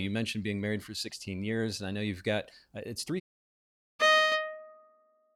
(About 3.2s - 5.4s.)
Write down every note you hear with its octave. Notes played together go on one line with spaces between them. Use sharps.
D#5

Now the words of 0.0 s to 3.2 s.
You mentioned being married for 16 years, and I know you've got uh, it's three